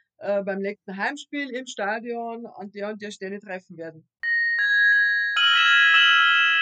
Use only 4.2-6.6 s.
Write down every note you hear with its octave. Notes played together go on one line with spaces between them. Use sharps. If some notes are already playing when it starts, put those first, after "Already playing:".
A#6
G#6
A#6
E6 F6 D#7 F#7
G#6 B6 E7
E6 E7 F#7 G7